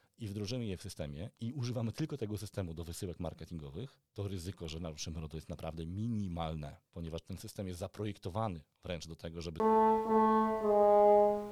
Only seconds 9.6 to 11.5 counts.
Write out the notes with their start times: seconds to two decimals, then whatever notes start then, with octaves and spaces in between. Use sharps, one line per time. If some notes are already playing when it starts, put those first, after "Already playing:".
Already playing: A3
10.06 A3
10.62 G#3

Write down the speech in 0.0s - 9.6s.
i wdrożymy je w systemie i używamy tylko tego systemu do wysyłek marketingowych, to ryzyko, że naruszymy RODO jest naprawdę minimalne, ponieważ ten system jest zaprojektowany wręcz do tego, żeby